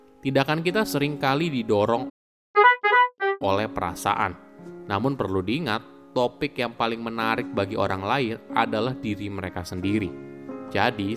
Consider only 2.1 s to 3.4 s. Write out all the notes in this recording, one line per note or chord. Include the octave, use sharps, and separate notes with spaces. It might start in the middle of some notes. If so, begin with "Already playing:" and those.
G#4
B4
G#4
B4
G4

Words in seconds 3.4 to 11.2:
oleh perasaan. Namun perlu diingat, topik yang paling menarik bagi orang lain adalah diri mereka sendiri. Jadi,